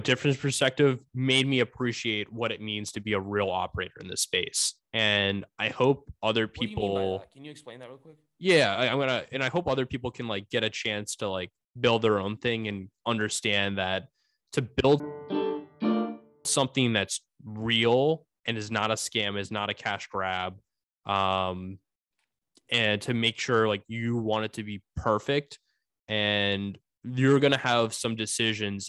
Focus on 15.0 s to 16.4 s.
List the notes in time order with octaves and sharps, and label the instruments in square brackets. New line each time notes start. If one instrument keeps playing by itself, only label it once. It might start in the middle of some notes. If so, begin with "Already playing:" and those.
Already playing: [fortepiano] D3
[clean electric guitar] G3 D4 A4
A3 D4 F4 A#4 D5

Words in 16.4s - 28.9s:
something that's real and is not a scam is not a cash grab um and to make sure like you want it to be perfect and you're going to have some decisions